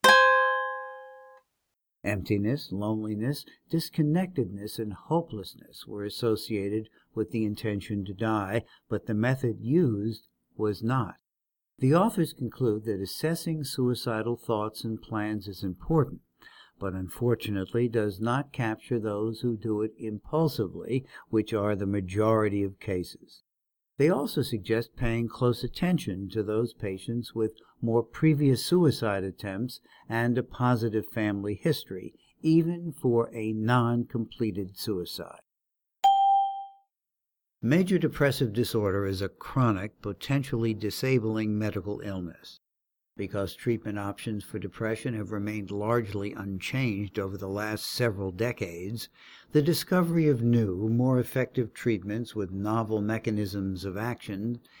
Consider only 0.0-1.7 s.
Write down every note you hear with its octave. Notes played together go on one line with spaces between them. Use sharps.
C5 G#5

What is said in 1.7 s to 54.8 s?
Emptiness, loneliness, disconnectedness, and hopelessness were associated with the intention to die, but the method used was not. The authors conclude that assessing suicidal thoughts and plans is important, but unfortunately does not capture those who do it impulsively, which are the majority of cases. They also suggest paying close attention to those patients with more previous suicide attempts and a positive family history, even for a non completed suicide. Major depressive disorder is a chronic, potentially disabling medical illness. Because treatment options for depression have remained largely unchanged over the last several decades, the discovery of new, more effective treatments with novel mechanisms of action